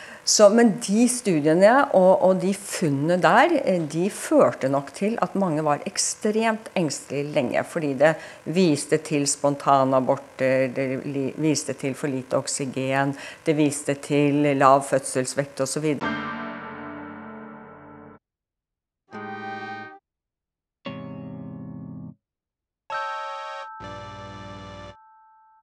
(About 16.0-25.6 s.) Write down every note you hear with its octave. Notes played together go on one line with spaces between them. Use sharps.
F#1 D3 A3 D6 G6 C7
A2 G#3 D#4 G4 G5
E2 G#2 C3 C#5
C#5 D#5 G5 A5 E6 G6
A#1 G2 D5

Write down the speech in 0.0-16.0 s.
Så, men de studiene og, og, de funnene der eh, de førte nok til at mange var ekstremt engstelige lenge. Fordi det viste til spontanaborter, det viste til for lite oksygen, det viste til lav fødselsvekt osv.